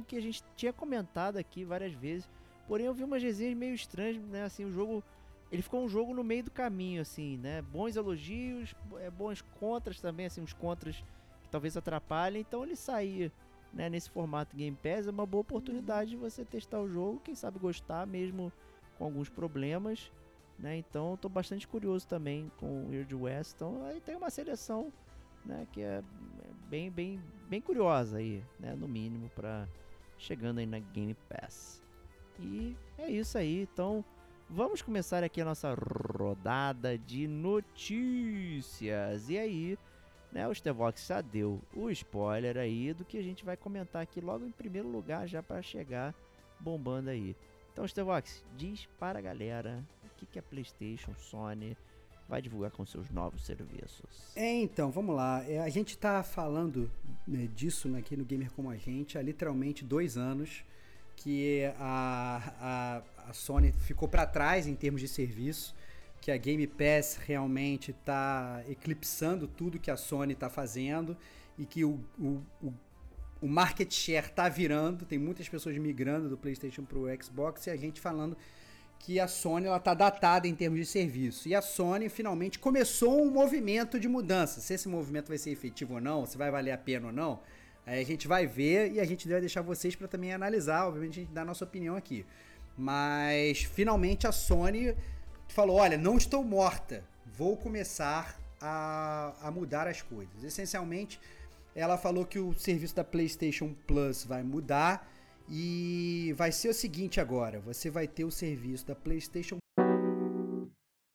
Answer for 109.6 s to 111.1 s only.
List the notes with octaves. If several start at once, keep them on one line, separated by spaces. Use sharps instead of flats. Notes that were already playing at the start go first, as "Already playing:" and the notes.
F#3 B3 D#4 F#4 G4